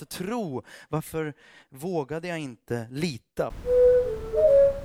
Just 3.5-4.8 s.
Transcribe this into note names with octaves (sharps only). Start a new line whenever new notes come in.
B4
A4
D#5
C#5